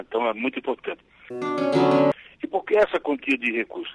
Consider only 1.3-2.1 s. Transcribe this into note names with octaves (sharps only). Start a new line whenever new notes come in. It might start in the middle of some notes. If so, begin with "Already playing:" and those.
Already playing: B2 F#4
D4
C#4
D3 F#3 B3 C#4
C#4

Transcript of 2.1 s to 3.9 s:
E por que essa quantia de recursos?